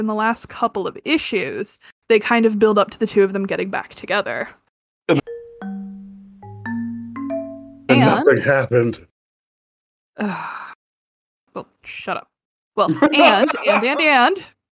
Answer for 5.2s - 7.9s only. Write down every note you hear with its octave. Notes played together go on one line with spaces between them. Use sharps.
A#4
G3
G#2
A#3
C#4
E5